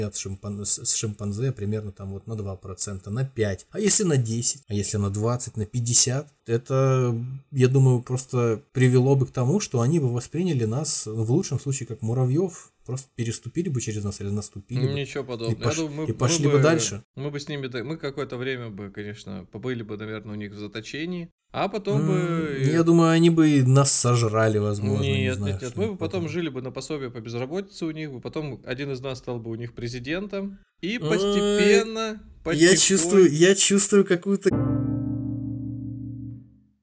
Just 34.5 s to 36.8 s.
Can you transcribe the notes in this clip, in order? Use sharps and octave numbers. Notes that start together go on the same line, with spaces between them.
C#2 A#2 G#3 C4 D4